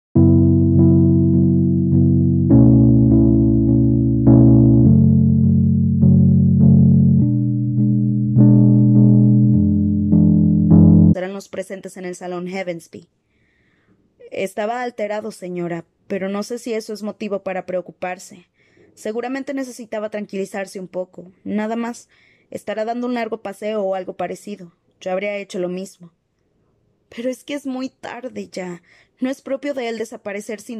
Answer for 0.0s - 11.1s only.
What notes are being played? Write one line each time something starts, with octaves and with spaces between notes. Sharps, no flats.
F#2 C#3 F#3 B3 E4
F#2 C#3 F#3 B3 E4
F#2 C#3 F#3 B3 E4
F#2 C#3 F#3 B3 E4
C#2 B2 A3 C#4 E4
C#2 B2 A3 C#4 E4
C#2 B2 A3 C#4 E4
C#2 B2 A3 C#4 E4
F#2 C#3 F#3 A3
F#2 C#3 F#3 A3
F#2 C#3 F#3 A3
F#2 C#3 F#3 A3
B2 G#3 D4
B2 G#3 D4
B2 G#3 D4
B2 G#3 D4
F#2 E3 G#3 D4
F#2 E3 G#3 D4
F#2 E3 G#3 D4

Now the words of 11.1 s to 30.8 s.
eran los presentes en el salón Heavensby. Estaba alterado, señora, pero no sé si eso es motivo para preocuparse. Seguramente necesitaba tranquilizarse un poco. Nada más. Estará dando un largo paseo o algo parecido. Yo habría hecho lo mismo. Pero es que es muy tarde ya. No es propio de él desaparecer sin